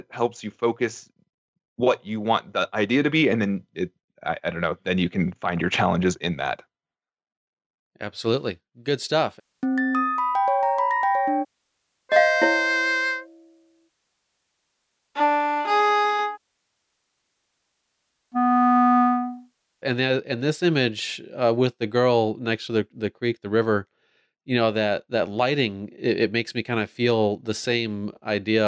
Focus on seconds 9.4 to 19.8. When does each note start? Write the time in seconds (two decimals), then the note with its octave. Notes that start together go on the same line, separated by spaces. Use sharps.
9.63 C4
9.78 A6
9.95 D#6
10.18 B5
10.35 G5
10.48 C#5
10.63 A#5
10.78 B5
10.91 A#6
11.03 G5
11.15 C#5
11.27 D4
12.12 C5 D#5 F5
12.42 E4 C#5
15.16 D4
15.67 G#4
18.34 B3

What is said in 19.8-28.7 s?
And the, and this image uh, with the girl next to the the creek, the river, you know that that lighting it, it makes me kind of feel the same idea